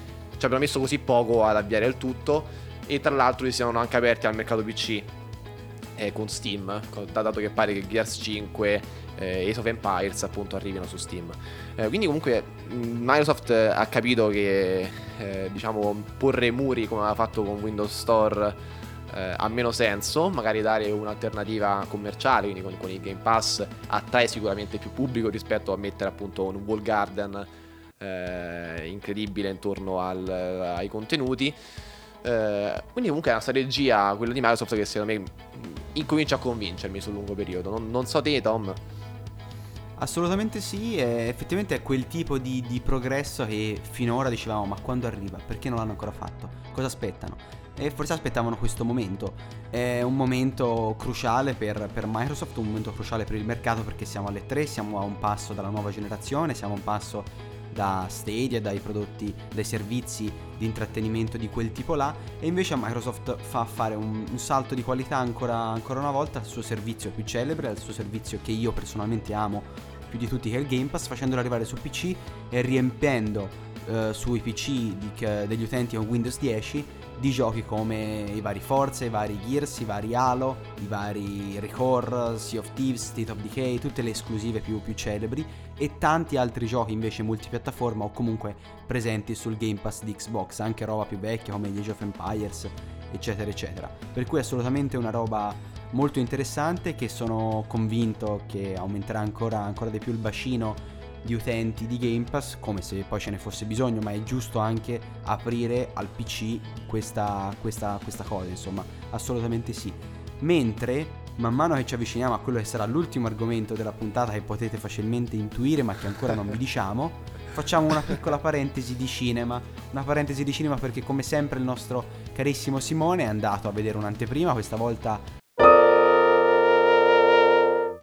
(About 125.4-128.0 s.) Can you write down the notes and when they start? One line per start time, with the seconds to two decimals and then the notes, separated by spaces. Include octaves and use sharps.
125.60 F2 A#4 D5 D#6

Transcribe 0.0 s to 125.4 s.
ci abbiano messo così poco ad avviare il tutto e tra l'altro si siano anche aperti al mercato PC eh, con Steam, dato che pare che Gears 5 eh, Ace of Empires appunto arrivino su Steam. Eh, quindi comunque mm, Microsoft ha capito che eh, diciamo porre muri come aveva fatto con Windows Store eh, ha meno senso, magari dare un'alternativa commerciale, quindi con, con il Game Pass attrae sicuramente più pubblico rispetto a mettere appunto un wall garden eh, incredibile intorno al, ai contenuti. Eh, quindi comunque è una strategia, quella di Microsoft, che secondo me incomincia a convincermi sul lungo periodo. Non, non so te, Tom. Assolutamente sì, effettivamente è quel tipo di, di, progresso che finora dicevamo ma quando arriva? Perché non l'hanno ancora fatto? Cosa aspettano? E forse aspettavano questo momento. È un momento cruciale per, per Microsoft, un momento cruciale per il mercato perché siamo alle 3, siamo a un passo dalla nuova generazione, siamo a un passo da Stadia, dai prodotti, dai servizi di intrattenimento di quel tipo là e invece a Microsoft fa fare un, un salto di qualità ancora, ancora una volta al suo servizio più celebre, al suo servizio che io personalmente amo più di tutti che è il Game Pass, facendolo arrivare su PC e riempendo eh, sui PC di, degli utenti con Windows 10 di giochi come i vari Forza, i vari Gears, i vari Halo, i vari Record, Sea of Thieves, State of Decay, tutte le esclusive più, più celebri e tanti altri giochi invece multipiattaforma o comunque presenti sul Game Pass di Xbox, anche roba più vecchia come Age of Empires, eccetera, eccetera. Per cui è assolutamente una roba molto interessante che sono convinto che aumenterà ancora, ancora di più il bacino di utenti di Game Pass, come se poi ce ne fosse bisogno, ma è giusto anche aprire al PC questa, questa, questa cosa, insomma, assolutamente sì. Mentre man mano che ci avviciniamo a quello che sarà l'ultimo argomento della puntata che potete facilmente intuire ma che ancora non vi diciamo, facciamo una piccola parentesi di cinema. Una parentesi di cinema perché come sempre il nostro carissimo Simone è andato a vedere un'anteprima, questa volta